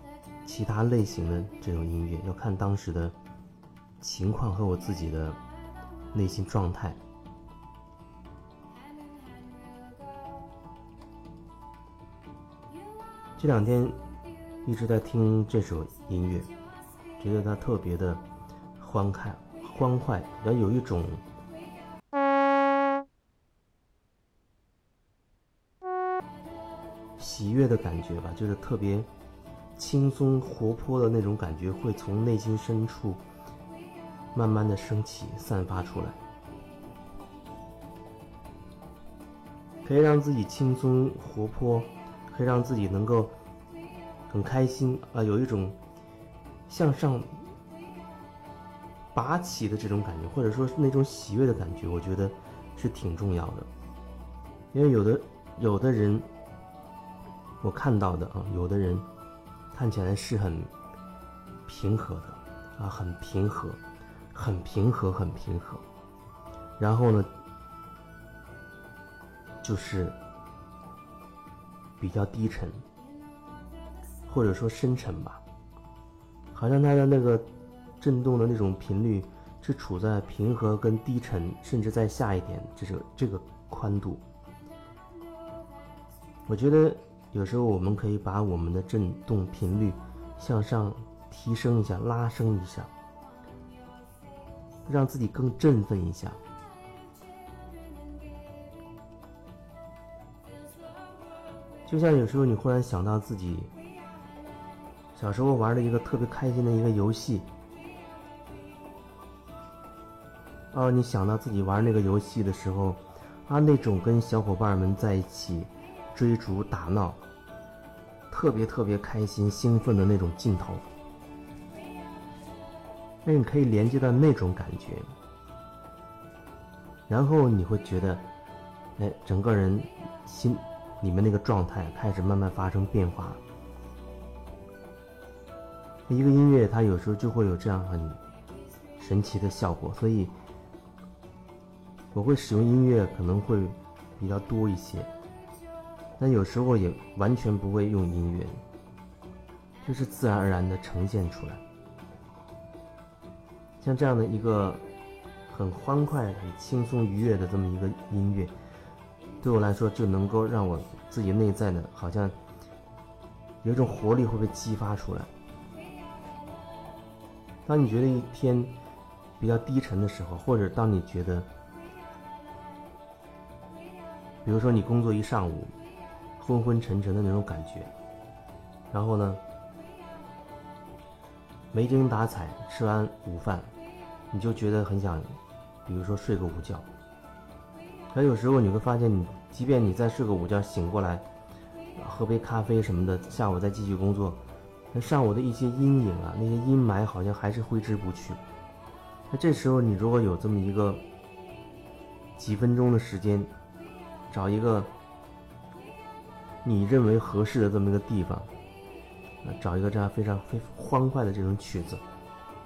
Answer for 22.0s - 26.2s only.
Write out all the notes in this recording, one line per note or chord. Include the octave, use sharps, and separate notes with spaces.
C#4
F#4